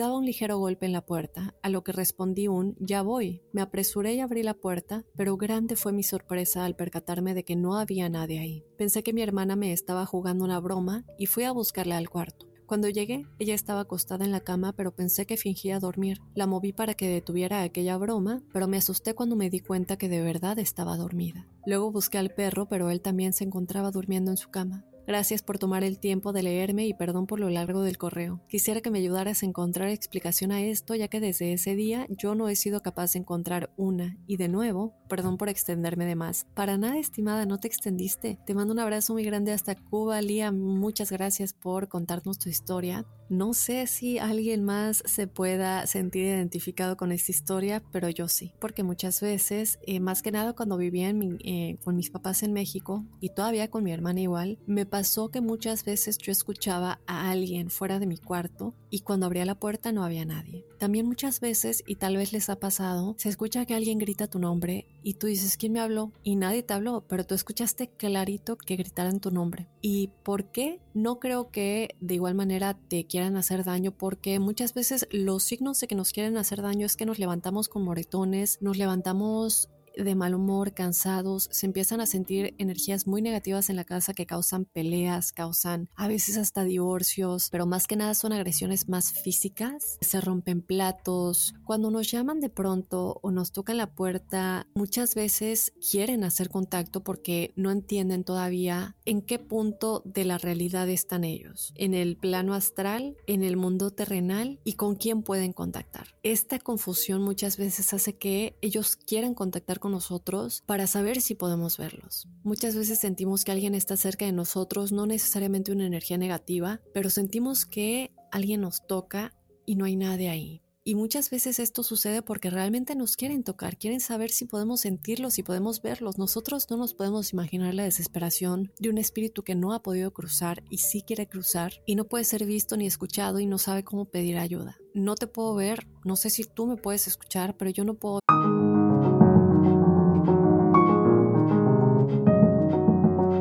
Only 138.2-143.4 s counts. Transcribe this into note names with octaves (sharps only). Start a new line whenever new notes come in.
D#3 D#6
G#3
G#2
G#2
C#3
F#3
F#2
F#2
D#3
F#3
F2
F2
D#3
F#3
G#2
G#2
F3 C#6
G#3
A#2
A#2
D#3
G#3
C3
C3
C#3
G#3
F#2 D#5
F#2
D#3
F#3
F#2
F#2
F#3